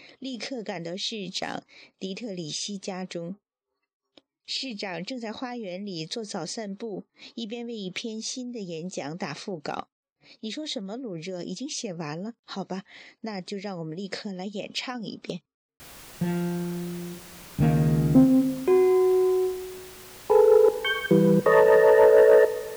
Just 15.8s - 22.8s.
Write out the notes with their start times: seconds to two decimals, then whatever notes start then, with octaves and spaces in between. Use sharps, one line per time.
16.21 F3
17.58 C#2 D#3 A#3
18.15 C4
18.68 F#4
20.30 G#4 A4 B4
20.85 C#6 G6
21.11 E3 G3 B4
21.46 A4 B4 C#5 D#5 A5 A#5